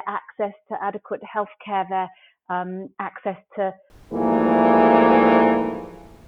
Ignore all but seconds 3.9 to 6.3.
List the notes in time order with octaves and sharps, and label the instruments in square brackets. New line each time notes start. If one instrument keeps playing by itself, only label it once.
[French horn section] G#2 E3 F3 G3 A3 A#3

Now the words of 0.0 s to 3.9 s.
access to adequate health care, their um, access to